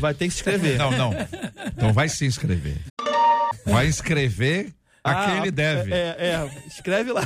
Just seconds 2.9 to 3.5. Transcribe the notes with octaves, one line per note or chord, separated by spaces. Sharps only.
D6
D5
A#5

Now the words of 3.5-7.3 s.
Vai inscrever a ah, quem ele deve. É, é, escreve lá.